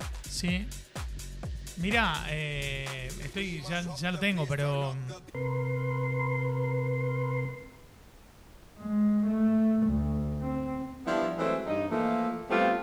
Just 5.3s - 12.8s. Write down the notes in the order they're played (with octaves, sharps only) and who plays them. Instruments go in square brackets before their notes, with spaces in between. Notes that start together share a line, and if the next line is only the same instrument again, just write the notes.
[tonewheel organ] C3 A#4 B4 C6
[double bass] G#3
A3
D2
C4
[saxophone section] F3 G3 B3 D4 E4
E3 F#3 G#3 A3 C4 E4
G2 D#4
E3 F3 A3 A#3
G3 A3 B3 C4 F4 G4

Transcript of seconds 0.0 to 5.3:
Sí. Mira, eh, estoy, ya, ya lo tengo, pero